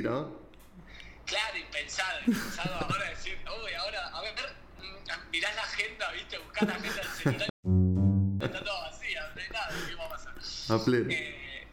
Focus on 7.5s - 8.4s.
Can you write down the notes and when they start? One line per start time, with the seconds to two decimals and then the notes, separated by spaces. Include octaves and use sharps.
7.65 F#2
7.96 G2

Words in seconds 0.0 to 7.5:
¿no? Claro, impensado, impensado ahora decir, uy, ahora, a ver, mm, mirás la agenda, viste, buscás la agenda del